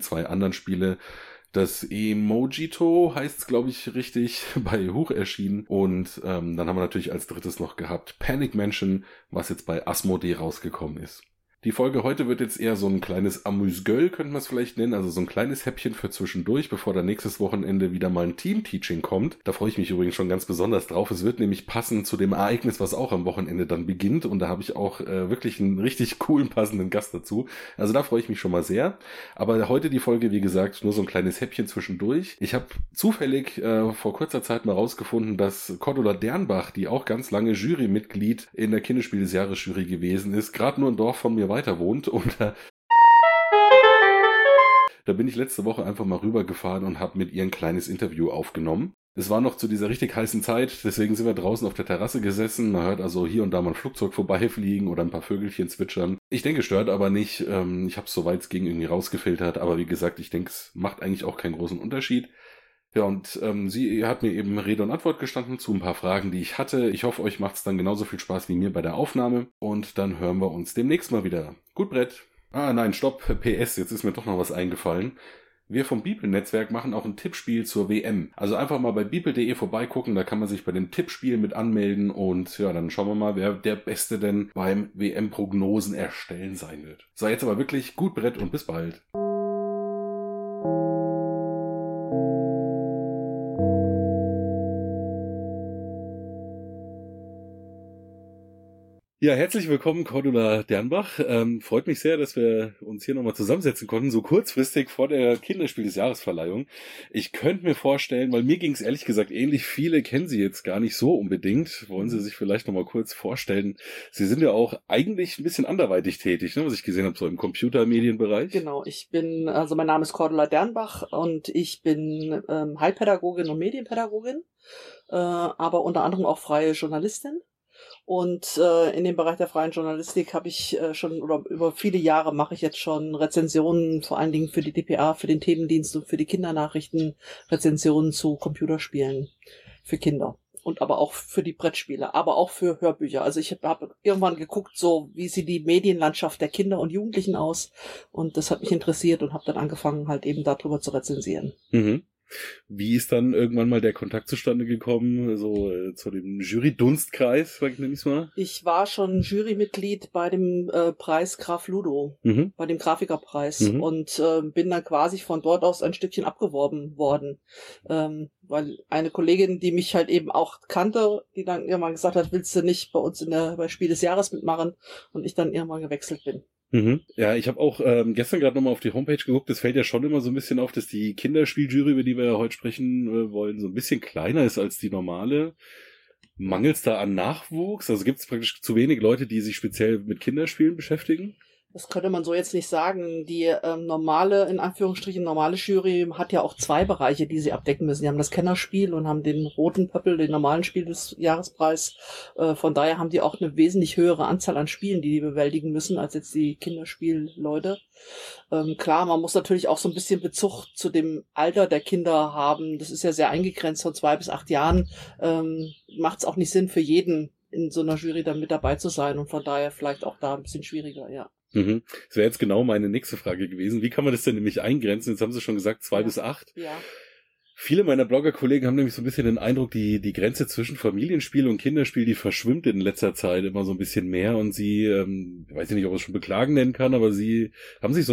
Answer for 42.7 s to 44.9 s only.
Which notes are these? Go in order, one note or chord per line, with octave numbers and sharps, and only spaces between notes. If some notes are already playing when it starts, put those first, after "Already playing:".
A#5
E5
G#4
C5
A4
G4
A4
C#5
C6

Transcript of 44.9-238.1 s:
da bin ich letzte Woche einfach mal rübergefahren und habe mit ihr ein kleines Interview aufgenommen. Es war noch zu dieser richtig heißen Zeit, deswegen sind wir draußen auf der Terrasse gesessen. Man hört also hier und da mal ein Flugzeug vorbeifliegen oder ein paar Vögelchen zwitschern. Ich denke, stört aber nicht. Ähm, ich habe es soweit es ging irgendwie rausgefiltert, aber wie gesagt, ich denke, es macht eigentlich auch keinen großen Unterschied. Ja, und ähm, sie hat mir eben Rede und Antwort gestanden zu ein paar Fragen, die ich hatte. Ich hoffe, euch macht's dann genauso viel Spaß wie mir bei der Aufnahme. Und dann hören wir uns demnächst mal wieder. Gut, Brett. Ah, nein, stopp. PS, jetzt ist mir doch noch was eingefallen. Wir vom Bibel-Netzwerk machen auch ein Tippspiel zur WM. Also einfach mal bei bibel.de vorbeigucken, da kann man sich bei dem Tippspiel mit anmelden und ja, dann schauen wir mal, wer der Beste denn beim WM-Prognosen erstellen sein wird. So, jetzt aber wirklich gut Brett und bis bald. Ja, herzlich willkommen, Cordula Dernbach. Ähm, freut mich sehr, dass wir uns hier nochmal zusammensetzen konnten, so kurzfristig vor der Kinderspiel des Jahresverleihung. Ich könnte mir vorstellen, weil mir ging es ehrlich gesagt ähnlich, viele kennen Sie jetzt gar nicht so unbedingt. Wollen Sie sich vielleicht nochmal kurz vorstellen? Sie sind ja auch eigentlich ein bisschen anderweitig tätig, ne, was ich gesehen habe, so im Computermedienbereich. Genau, ich bin, also mein Name ist Cordula Dernbach und ich bin ähm, Heilpädagogin und Medienpädagogin, äh, aber unter anderem auch freie Journalistin. Und äh, in dem Bereich der freien Journalistik habe ich äh, schon, oder über viele Jahre mache ich jetzt schon Rezensionen, vor allen Dingen für die DPA, für den Themendienst und für die Kindernachrichten, Rezensionen zu Computerspielen für Kinder. Und aber auch für die Brettspiele, aber auch für Hörbücher. Also ich habe hab irgendwann geguckt, so wie sieht die Medienlandschaft der Kinder und Jugendlichen aus. Und das hat mich interessiert und habe dann angefangen, halt eben darüber zu rezensieren. Mhm. Wie ist dann irgendwann mal der Kontakt zustande gekommen, so äh, zu dem Jury-Dunstkreis, sag ich ich's mal? Ich war schon Jurymitglied bei dem äh, Preis Graf Ludo, Mhm. bei dem Grafikerpreis Mhm. und äh, bin dann quasi von dort aus ein Stückchen abgeworben worden, ähm, weil eine Kollegin, die mich halt eben auch kannte, die dann irgendwann gesagt hat, willst du nicht bei uns in der bei Spiel des Jahres mitmachen und ich dann irgendwann gewechselt bin. Mhm. Ja, ich habe auch ähm, gestern gerade nochmal auf die Homepage geguckt. Es fällt ja schon immer so ein bisschen auf, dass die Kinderspieljury, über die wir ja heute sprechen äh, wollen, so ein bisschen kleiner ist als die normale. Mangels da an Nachwuchs? Also gibt es praktisch zu wenig Leute, die sich speziell mit Kinderspielen beschäftigen? Das könnte man so jetzt nicht sagen. Die ähm, normale, in Anführungsstrichen normale Jury hat ja auch zwei Bereiche, die sie abdecken müssen. Die haben das Kennerspiel und haben den roten Pöppel, den normalen Spiel des Jahrespreis. Äh, von daher haben die auch eine wesentlich höhere Anzahl an Spielen, die die bewältigen müssen, als jetzt die Kinderspielleute. Ähm, klar, man muss natürlich auch so ein bisschen Bezug zu dem Alter der Kinder haben. Das ist ja sehr eingegrenzt von zwei bis acht Jahren. Ähm, Macht es auch nicht Sinn für jeden in so einer Jury dann mit dabei zu sein und von daher vielleicht auch da ein bisschen schwieriger, ja. Mhm. Das wäre jetzt genau meine nächste Frage gewesen. Wie kann man das denn nämlich eingrenzen? Jetzt haben Sie schon gesagt, zwei Ja. bis acht. Ja. Viele meiner Blogger-Kollegen haben nämlich so ein bisschen den Eindruck, die, die Grenze zwischen Familienspiel und Kinderspiel, die verschwimmt in letzter Zeit immer so ein bisschen mehr und sie, ähm, ich weiß nicht, ob man es schon beklagen nennen kann, aber sie haben sich so